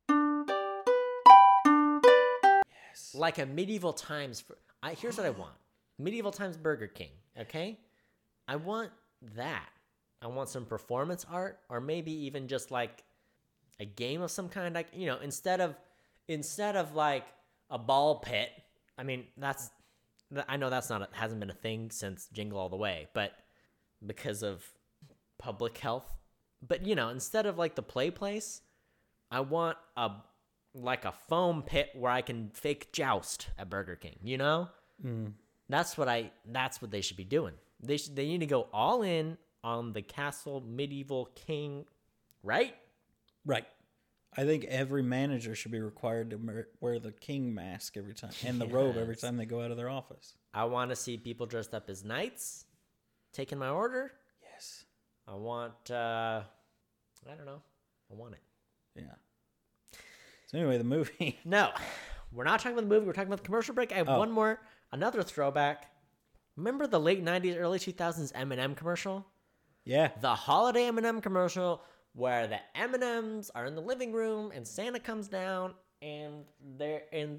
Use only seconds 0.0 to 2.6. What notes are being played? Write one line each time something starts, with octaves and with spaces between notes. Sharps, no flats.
D4
G4 D5
B4
G5 B5
D4
B4 D5
G4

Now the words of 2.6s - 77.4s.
Yes. like a medieval times. For, I, here's what I want: medieval times Burger King. Okay, I want that. I want some performance art, or maybe even just like a game of some kind. Like you know, instead of instead of like a ball pit. I mean, that's I know that's not a, hasn't been a thing since Jingle All the Way, but because of public health. But you know, instead of like the play place, I want a like a foam pit where I can fake joust at Burger King. You know, that's what I. That's what they should be doing. They should. They need to go all in on the castle medieval king, right? Right. I think every manager should be required to wear the king mask every time and the robe every time they go out of their office. I want to see people dressed up as knights, taking my order. Yes. I want. uh I don't know. I want it. Yeah. So anyway, the movie. No, we're not talking about the movie. We're talking about the commercial break. I have Oh. one more, another throwback. Remember the late '90s, early 2000s M&M commercial? yeah. The holiday M&M commercial where the M&Ms are in the living room and Santa comes down and they're and